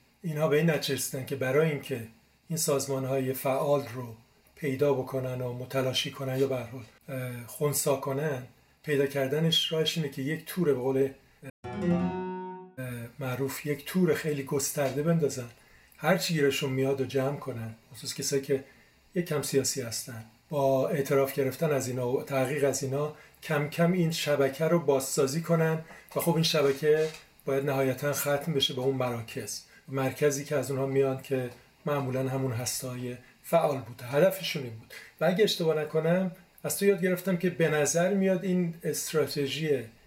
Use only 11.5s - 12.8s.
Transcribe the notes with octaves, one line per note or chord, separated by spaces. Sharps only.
B2
G#3
F3
C3
F#3